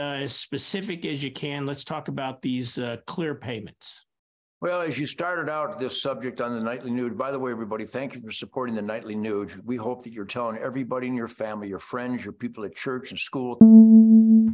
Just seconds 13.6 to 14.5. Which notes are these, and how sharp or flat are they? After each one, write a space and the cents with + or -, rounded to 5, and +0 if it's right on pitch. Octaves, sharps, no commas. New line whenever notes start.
A3 +15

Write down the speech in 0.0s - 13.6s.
as specific as you can, let's talk about these uh, clear payments. Well, as you started out this subject on the Nightly Nuge, by the way, everybody, thank you for supporting the Nightly Nuge. We hope that you're telling everybody in your family, your friends, your people at church and school, at